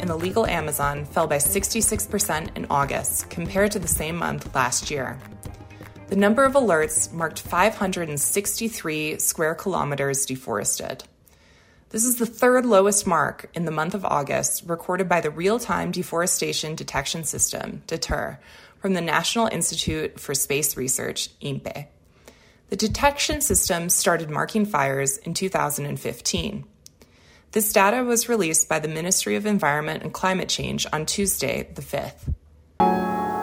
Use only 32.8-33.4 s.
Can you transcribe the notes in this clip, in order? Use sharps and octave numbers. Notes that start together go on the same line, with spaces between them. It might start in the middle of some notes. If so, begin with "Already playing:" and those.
Already playing: F#3 A3 G#5